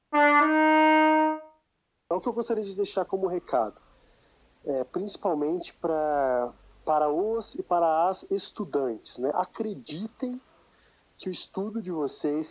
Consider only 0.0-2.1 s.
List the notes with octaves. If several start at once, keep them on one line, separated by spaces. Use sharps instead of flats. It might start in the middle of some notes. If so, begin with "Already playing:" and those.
D4
D#4